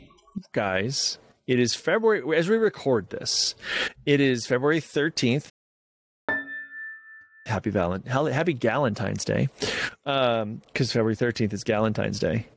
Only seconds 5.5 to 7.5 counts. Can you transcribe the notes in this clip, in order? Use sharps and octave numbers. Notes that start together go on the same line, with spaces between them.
A6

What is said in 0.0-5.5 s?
guys, it is February as we record this. It is February thirteenth.